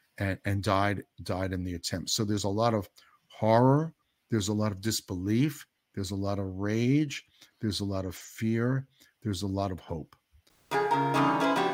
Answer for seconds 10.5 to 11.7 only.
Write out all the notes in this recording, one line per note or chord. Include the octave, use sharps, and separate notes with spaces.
F2 F3 G#4
C#3 F4 A#4
E2 B2 D3 G3 C#4 D#4
C#4 E4 B4 C5
F3 B3 D4 F#4 G4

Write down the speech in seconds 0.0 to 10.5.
and, and died died in the attempt. So there's a lot of horror, there's a lot of disbelief, there's a lot of rage, there's a lot of fear, there's a lot of hope,